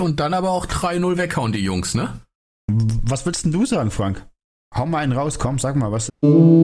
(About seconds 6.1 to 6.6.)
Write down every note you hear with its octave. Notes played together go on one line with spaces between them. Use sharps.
D3
E3